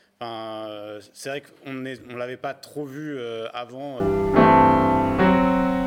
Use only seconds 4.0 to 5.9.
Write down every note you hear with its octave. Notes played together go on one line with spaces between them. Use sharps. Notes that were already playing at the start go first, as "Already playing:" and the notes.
Already playing: G2 E3 G3 D4
G2 E3 A3 C4
F#3 C4 F#4